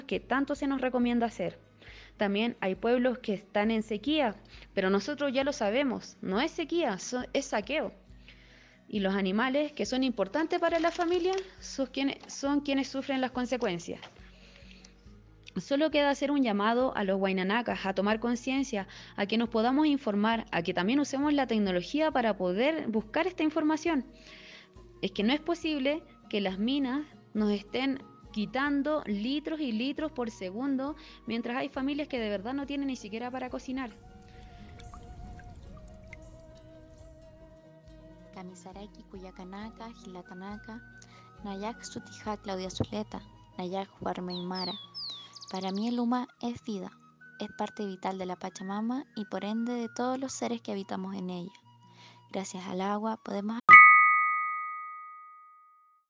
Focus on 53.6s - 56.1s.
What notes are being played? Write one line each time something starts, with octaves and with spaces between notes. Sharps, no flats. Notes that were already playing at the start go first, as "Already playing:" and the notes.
D#6 B6 C#7